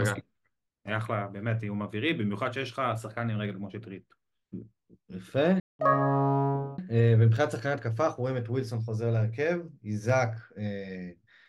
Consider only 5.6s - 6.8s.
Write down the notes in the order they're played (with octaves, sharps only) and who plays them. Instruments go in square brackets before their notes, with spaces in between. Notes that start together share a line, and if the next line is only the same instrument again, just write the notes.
[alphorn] C#3 [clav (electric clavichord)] C#5 D#5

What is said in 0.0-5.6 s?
מסכים, היה אחלה, באמת איום אווירי, במיוחד שיש לך שחקן עם רגל כמו שטריפ. יפה.